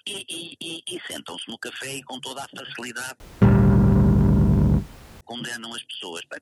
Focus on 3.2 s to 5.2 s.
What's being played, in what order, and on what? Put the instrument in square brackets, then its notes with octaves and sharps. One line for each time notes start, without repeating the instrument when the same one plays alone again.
[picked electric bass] G#1 D2 A#2 G3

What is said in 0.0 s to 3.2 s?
E, e- e- e sentam-se no café e com toda facilidade